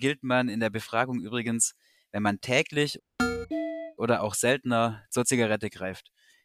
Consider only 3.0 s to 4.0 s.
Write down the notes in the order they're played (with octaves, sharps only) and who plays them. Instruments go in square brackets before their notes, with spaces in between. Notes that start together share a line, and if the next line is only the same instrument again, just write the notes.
[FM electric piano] A#1 F2 C#7 [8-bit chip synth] B3 F6 [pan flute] A#4
[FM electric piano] D#4 [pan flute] E5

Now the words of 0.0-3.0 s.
gilt man in der Befragung übrigens, wenn man täglich